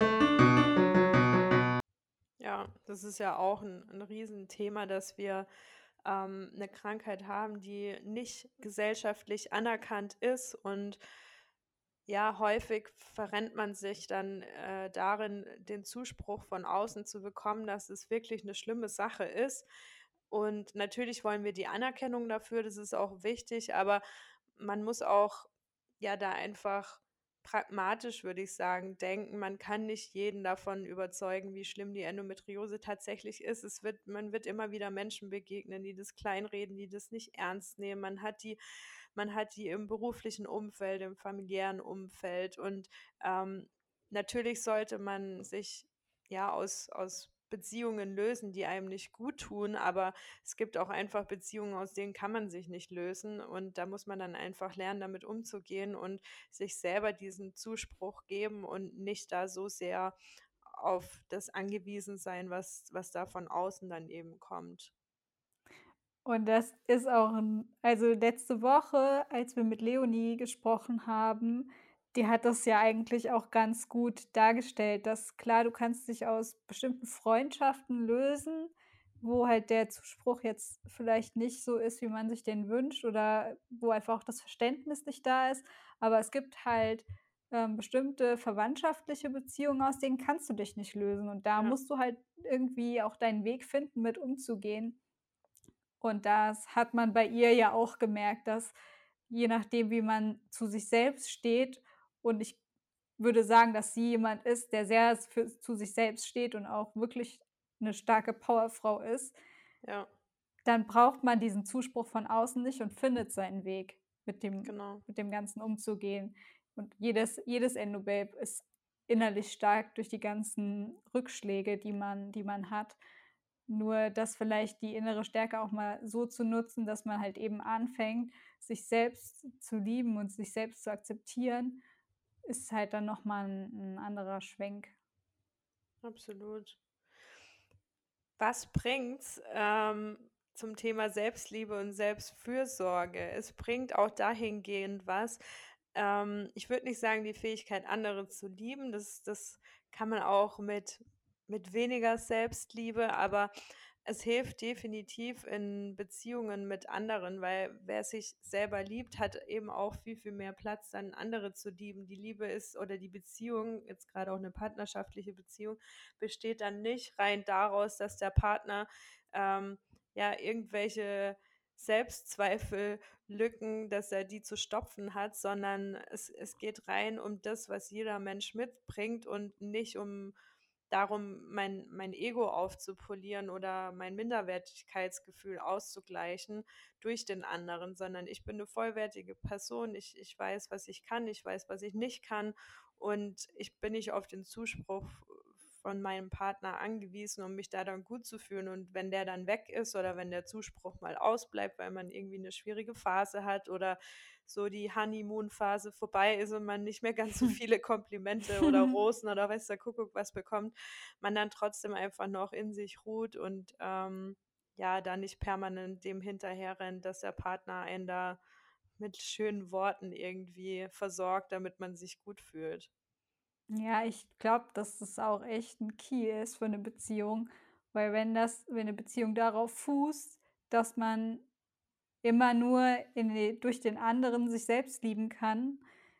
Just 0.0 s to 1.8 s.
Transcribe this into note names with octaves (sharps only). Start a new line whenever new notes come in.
A3
D4
B2
D4
F#3
F#3
B2
F#3
B2